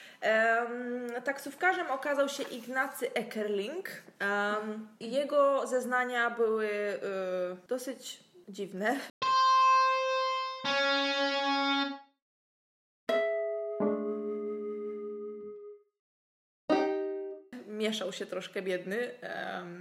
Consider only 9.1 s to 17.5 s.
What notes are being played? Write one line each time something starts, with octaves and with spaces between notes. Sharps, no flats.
C5
C#4
G#4 E5
G#3 A3 D4
D#4 G4